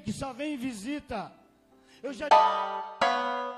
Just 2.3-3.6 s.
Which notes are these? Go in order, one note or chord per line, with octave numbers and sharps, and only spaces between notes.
G3 A4 D#5 F5 B5
B3 C#5 F5 B5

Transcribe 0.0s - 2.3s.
que só vem em visita. Eu já